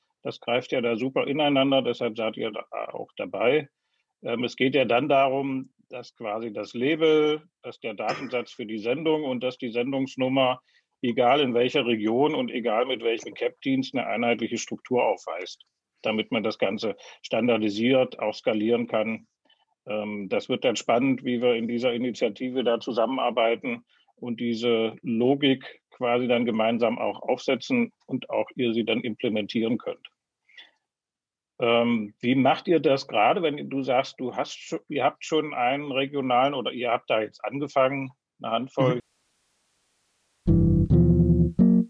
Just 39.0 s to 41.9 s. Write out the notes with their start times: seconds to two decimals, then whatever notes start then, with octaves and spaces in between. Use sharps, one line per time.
40.47 F1 G2 E3
40.90 D#2 B2 E3 F3
41.59 F#3 A#3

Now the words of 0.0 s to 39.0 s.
Das greift ja da super ineinander, deshalb seid ihr da auch dabei. Ähm, es geht ja dann darum, dass quasi das Label, dass der Datensatz für die Sendung und dass die Sendungsnummer egal in welcher Region und egal mit welchem CAP-Dienst, eine einheitliche Struktur aufweist, damit man das Ganze standardisiert, auch skalieren kann. Ähm, das wird dann spannend, wie wir in dieser Initiative da zusammenarbeiten und diese Logik quasi dann gemeinsam auch aufsetzen und auch ihr sie dann implementieren könnt. Ähm, wie macht ihr das gerade, wenn du sagst, du hast, ihr habt schon einen regionalen oder ihr habt da jetzt angefangen, eine Handvoll, mhm.